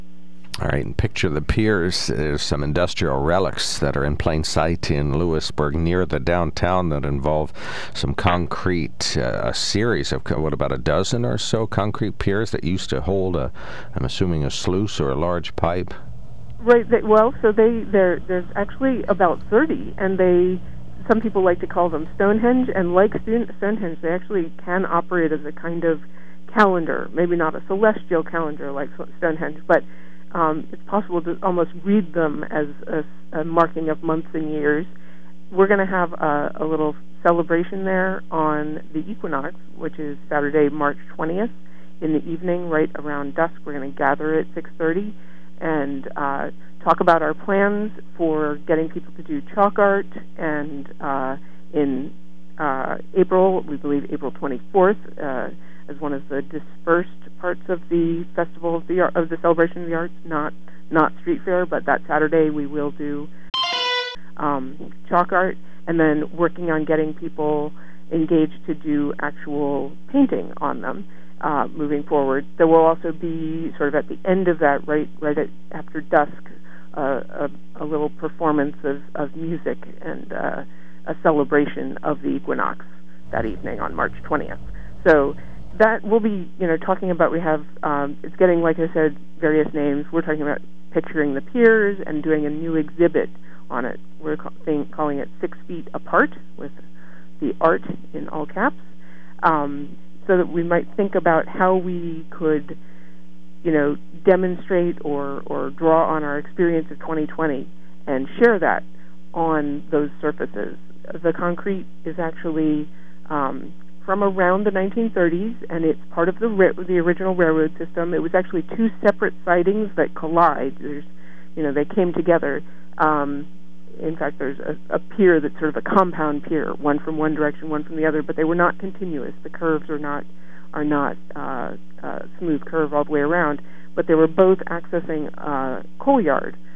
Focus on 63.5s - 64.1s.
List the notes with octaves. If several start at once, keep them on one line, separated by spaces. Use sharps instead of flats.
C6
F5
B4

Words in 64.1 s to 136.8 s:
um, chalk art, and then working on getting people engaged to do actual painting on them. uh, moving forward. There will also be sort of at the end of that, right right at, after dusk, uh, a, a, little performance of, of music and uh, a celebration of the equinox that evening on March 20th. So that we'll be, you know, talking about. We have um, it's getting, like I said, various names. We're talking about picturing the piers and doing a new exhibit on it. We're calling it Six Feet Apart with the art in all caps, um, so that we might think about how we could, you know, demonstrate or or draw on our experience of 2020 and share that on those surfaces. The concrete is actually um, from around the 1930s, and it's part of the the original railroad system. It was actually two separate sidings that collide. There's, you know, they came together. Um, in fact, there's a, a pier that's sort of a compound pier, one from one direction, one from the other, but they were not continuous. The curves are not are not uh, uh, smooth curve all the way around, but they were both accessing uh, coal yard